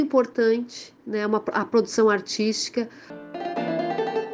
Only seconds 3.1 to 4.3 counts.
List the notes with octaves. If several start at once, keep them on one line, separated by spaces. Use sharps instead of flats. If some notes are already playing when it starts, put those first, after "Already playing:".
Already playing: F3 A3 D4
F4
G4
F4
E3 A#3 D4 F4
E4
F4
G4
A4
G4
A4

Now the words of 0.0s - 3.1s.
importante né, uma, a produção artística